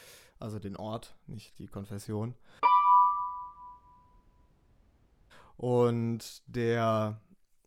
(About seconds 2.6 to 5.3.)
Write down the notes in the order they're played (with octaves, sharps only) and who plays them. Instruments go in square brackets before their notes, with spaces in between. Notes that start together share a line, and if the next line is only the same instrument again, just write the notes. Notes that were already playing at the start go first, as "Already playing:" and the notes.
[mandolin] B5 D6